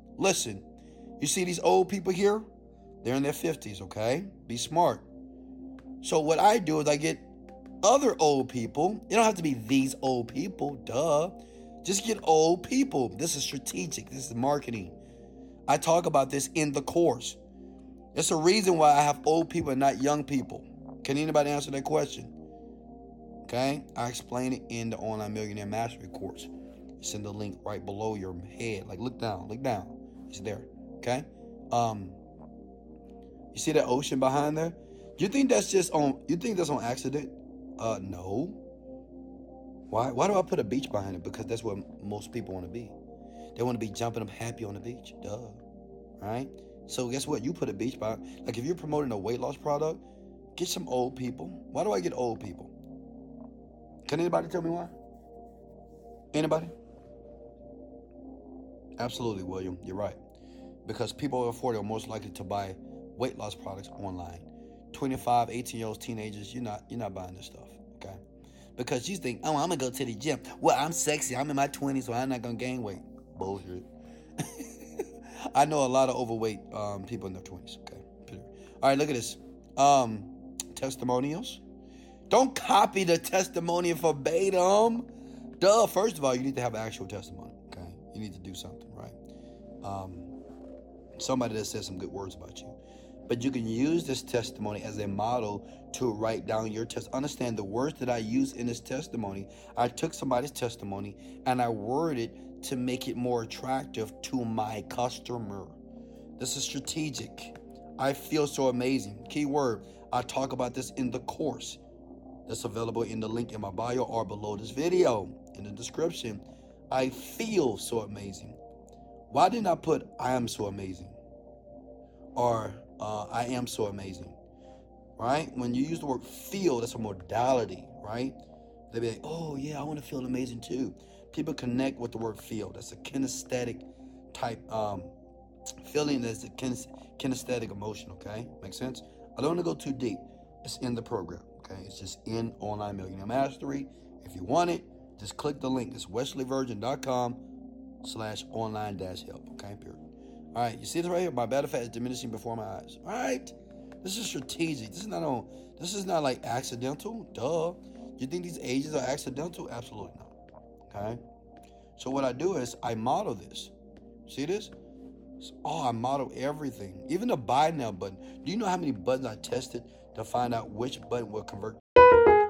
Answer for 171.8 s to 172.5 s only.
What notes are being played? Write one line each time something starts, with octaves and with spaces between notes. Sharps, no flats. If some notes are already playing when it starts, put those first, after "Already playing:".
B4
A#4
G#4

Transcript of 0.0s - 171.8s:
Listen, you see these old people here? They're in their 50s, okay? Be smart. So, what I do is I get other old people. You don't have to be these old people, duh just get old people. This is strategic. This is marketing. I talk about this in the course. It's a reason why I have old people and not young people. Can anybody answer that question? Okay, I explain it in the online millionaire mastery course. It's in the link right below your head. Like look down, look down. It's there. Okay. Um, you see that ocean behind there? You think that's just on? You think that's on accident? Uh, no. Why? Why do I put a beach behind it? Because that's where most people want to be. They want to be jumping up happy on the beach. Duh. Right? So guess what? You put a beach behind. Like if you're promoting a weight loss product, get some old people. Why do I get old people? Can anybody tell me why? Anybody? Absolutely, William. You're right. Because people over 40 are most likely to buy weight loss products online. 25, 18 year olds, teenagers, you're not you're not buying this stuff. Because you think, oh, I'm gonna go to the gym. Well, I'm sexy. I'm in my 20s, so I'm not gonna gain weight. Bullshit. I know a lot of overweight um, people in their 20s. Okay. All right, look at this. Um, testimonials. Don't copy the testimonial verbatim. Duh. First of all, you need to have actual testimony. Okay. You need to do something, right? Um, somebody that says some good words about you. But you can use this testimony as a model to write down your test. Understand the words that I use in this testimony. I took somebody's testimony and I worded to make it more attractive to my customer. This is strategic. I feel so amazing. Keyword, I talk about this in the course that's available in the link in my bio or below this video in the description. I feel so amazing. Why didn't I put I am so amazing? Or uh, I am so amazing? Right? When you use the word feel, that's a modality, right? They be like, oh yeah, I want to feel amazing too. People connect with the word feel. That's a kinesthetic type um, feeling. That's a kinesthetic emotion. Okay, make sense. I don't want to go too deep. It's in the program. Okay, it's just in Online Millionaire Mastery. If you want it, just click the link. It's wesleyvirgin.com slash online dash help. Okay, period. All right, you see this right here? My battle fat is diminishing before my eyes. All right, this is strategic. This is not on. This is not like accidental. Duh. You think these ages are accidental? Absolutely not. Okay. So what I do is I model this. See this? So, oh, I model everything. Even the buy now button. Do you know how many buttons I tested to find out which button will convert